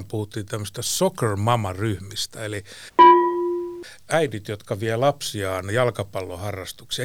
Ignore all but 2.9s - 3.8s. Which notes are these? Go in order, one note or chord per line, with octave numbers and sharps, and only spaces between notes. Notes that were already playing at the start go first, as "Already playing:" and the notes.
F4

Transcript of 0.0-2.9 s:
puhuttiin tämmöistä soccer mama-ryhmistä, eli